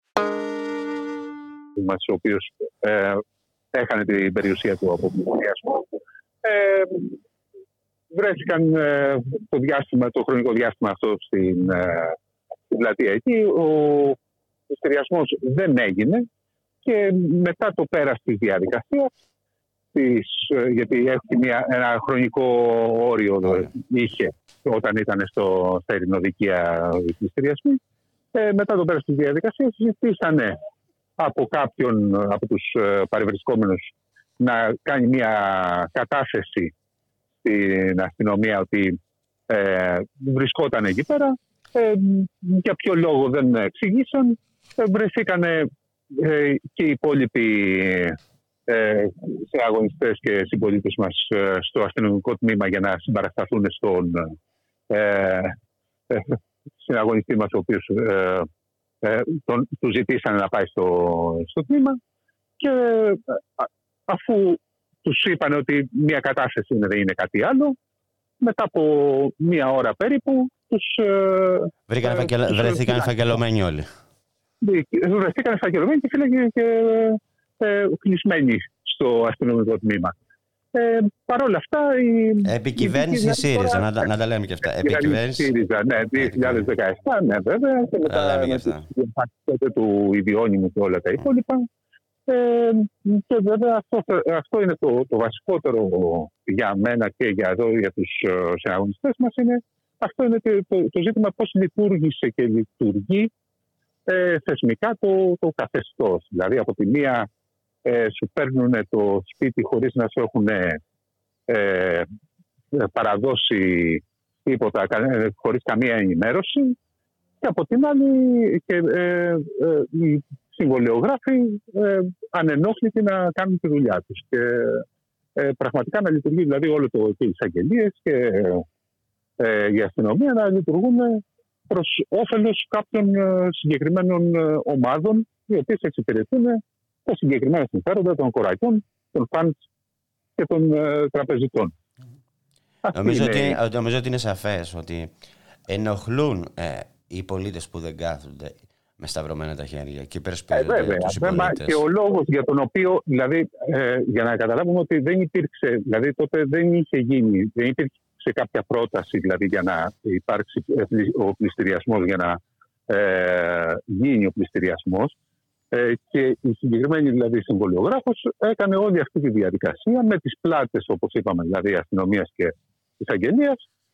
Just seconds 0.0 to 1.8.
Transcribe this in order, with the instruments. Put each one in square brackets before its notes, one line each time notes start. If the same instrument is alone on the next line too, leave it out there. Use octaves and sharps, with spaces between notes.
[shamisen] G#3 [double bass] D4 [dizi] A#4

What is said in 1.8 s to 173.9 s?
μας, οι οποίου ε, έχανε την περιουσία του από πληθυσμό. Ε, βρέθηκαν ε, το, διάστημα, το χρονικό διάστημα αυτό στην, ε, στην πλατεία εκεί. Ο πληστηριασμό δεν έγινε και μετά το πέρας της διαδικασίας της, ε, γιατί έχει μια, ένα χρονικό όριο Ωραία. είχε όταν ήταν στο, στα ειρηνοδικεία οι πληστηριασμοί. Ε, μετά το πέρας της διαδικασίας ζητήσανε από κάποιον από τους ε, παρευρισκόμενους να κάνει μια κατάθεση στην αστυνομία ότι ε, βρισκόταν εκεί πέρα. Ε, για ποιο λόγο δεν εξηγήσαν. Ε, βρεθήκαν ε, και οι υπόλοιποι ε, αγωνιστές και συμπολίτες μας ε, στο αστυνομικό τμήμα για να συμπαρασταθούν στον ε, ε, συναγωνιστή μας ο οποίος ε, ε, τον, του ζητήσανε να πάει στο, στο τμήμα και ε, α- αφού τους είπαν ότι μια κατάσταση είναι, δεν είναι κάτι άλλο μετά από μία ώρα περίπου τους ε, Βρήκαν Ε, φακελα- τους Βρεθήκαν φυλάκια. φακελωμένοι όλοι. βρεθήκαν φακελωμένοι και φύλακε και ε, κλεισμένοι στο αστυνομικό τμήμα. Ε, Παρ' όλα αυτά. Η, Επικυβέρνηση η- ΣΥΡΙΖΑ, να, τα- να τα λέμε και αυτά. η Επικυβέρνηση. ΣΥΡΙΖΑ, ναι, 2017, ναι, βέβαια. Και Τα μετά λέμε με και αυτά. τις διαπραγματεύσεις του ιδιώνυμου και όλα τα υπόλοιπα. Ε, και βέβαια αυτό, αυτό είναι το, το βασικότερο για μένα και για εδώ για τους ε, συναγωνιστές μας είναι αυτό είναι το, το, το ζήτημα πώς λειτουργήσε και λειτουργεί ε, θεσμικά το, το καθεστώς. Δηλαδή από τη μία ε, σου παίρνουν το σπίτι χωρίς να σου έχουν ε, παραδώσει τίποτα, κα- ε, χωρίς καμία ενημέρωση. Και από την άλλη και, ε, ε, οι συμβολιογράφοι ε, ανενόχλητοι να κάνουν τη δουλειά τους. Και ε, πραγματικά να λειτουργεί δηλαδή όλο το και οι εισαγγελίες και ε, η αστυνομία να λειτουργούν προς όφελος κάποιων ε, συγκεκριμένων ε, ομάδων οι οποίες εξυπηρετούν τα συγκεκριμένα συμφέροντα των κορακιών, των φαντ και των ε, τραπεζιτών. Αυτή Νομίζω είναι ότι, νομίζω ότι είναι σαφές ότι ενοχλούν ε, οι πολίτες που δεν κάθονται με σταυρωμένα τα χέρια και Ε, υπερασπίζονται βέβαια, τους βέβαια. συμπολίτες. Και ο λόγος για τον οποίο, δηλαδή, ε, για να καταλάβουμε ότι δεν υπήρξε, δηλαδή τότε δεν είχε γίνει, δεν υπήρξε κάποια πρόταση δηλαδή, για να υπάρξει ε, πλη- ο πληστηριασμός, για να ε, γίνει ο πληστηριασμός. Ε, και η συγκεκριμένη δηλαδή συμβολιογράφος έκανε όλη αυτή τη διαδικασία με τις πλάτες, όπως είπαμε, δηλαδή αστυνομίας και εισαγγελίας,